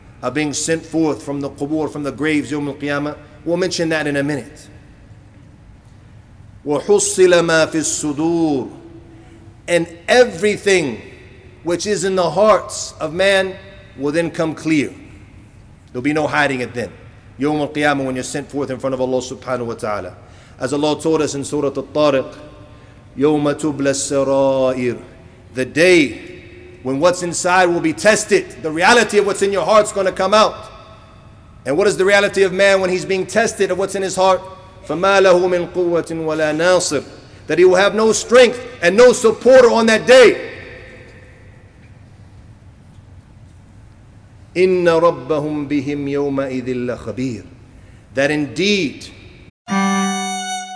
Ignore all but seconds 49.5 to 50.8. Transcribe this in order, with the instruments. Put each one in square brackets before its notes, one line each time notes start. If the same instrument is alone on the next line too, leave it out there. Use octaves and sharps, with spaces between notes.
[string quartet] G3 [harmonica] F#5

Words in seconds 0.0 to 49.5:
of being sent forth from the qubur, from the graves, Yawm al-Qiyamah. We'll mention that in a minute. وَحُصِّلَ مَا فِي الصُّدُورِ And everything which is in the hearts of man will then come clear. There'll be no hiding it then. Yawm al-Qiyamah when you're sent forth in front of Allah subhanahu wa ta'ala. As Allah told us in Surah Al-Tariq, يَوْمَ تُبْلَ السَّرَائِرِ The day when what's inside will be tested. The reality of what's in your heart is going to come out. And what is the reality of man when he's being tested of what's in his heart? فَمَا لَهُ مِنْ قُوَّةٍ وَلَا نَاصِرٍ That he will have no strength and no supporter on that day. إن ربهم بهم يومئذ لخبير that indeed